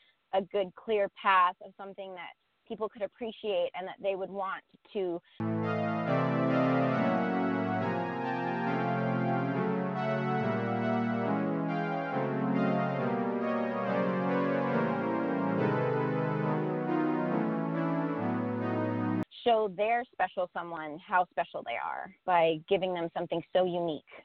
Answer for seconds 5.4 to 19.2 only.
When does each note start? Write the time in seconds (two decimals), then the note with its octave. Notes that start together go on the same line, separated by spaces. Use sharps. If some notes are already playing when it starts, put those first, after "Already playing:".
Already playing: A2 E3 A3
5.62 D#5 F5
6.06 C3 E3 A3 C4 D5 E5
6.48 D#5 F5
6.92 A2 F#3 A#3 C#4 E5 F#5
7.79 C3 F3 A#3 G#5 A#5
8.22 G5 A5
8.65 C3 F3 A3 C#4 F5 G5
9.51 C#3 F#3 A3
9.95 E5 F#5
10.38 A#2 G3 A#3 E5 F#5
10.81 E5 F#5
11.24 E3 G#3 C#4
11.68 F5 G5
12.11 C#3 F#3 A3 C4
12.54 D#5 F5
12.98 B2 G3 A#3
13.40 C#5 D#5
13.84 C#3 F#3 A#3 C#4 C5 D5
14.28 B4 C#5
14.70 A2 E3 G3 A#3 C#4 A#4 C5
15.56 C3 D#3 G#3 A4 B4
16.44 D#3 F#3 B3
16.87 D#4 F4
17.30 E3 A3 C#4
17.73 D4 E4
18.17 A2 F#3 B3
18.60 D#4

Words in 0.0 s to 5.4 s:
a good clear path of something that people could appreciate and that they would want to